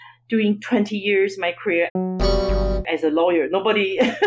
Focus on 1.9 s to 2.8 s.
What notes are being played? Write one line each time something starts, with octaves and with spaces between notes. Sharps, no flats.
F#3
F1 B1 G3 C#6
G1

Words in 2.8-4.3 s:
as a lawyer. Nobody